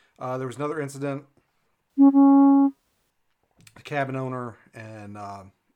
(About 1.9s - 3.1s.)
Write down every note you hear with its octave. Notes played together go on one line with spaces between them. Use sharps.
C#4
C#4